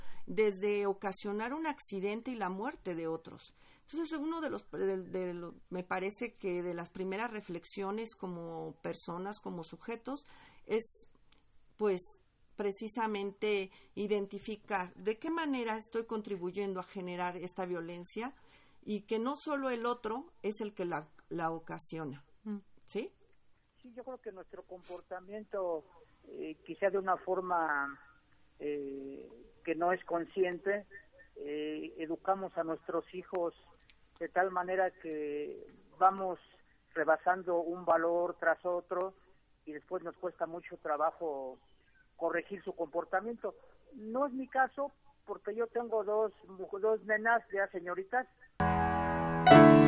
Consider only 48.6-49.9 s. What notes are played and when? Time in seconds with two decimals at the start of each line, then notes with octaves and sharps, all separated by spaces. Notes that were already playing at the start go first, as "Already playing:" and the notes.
Already playing: E2 G#3 F#5
49.47 F#5
49.51 D3 A3 E4 E5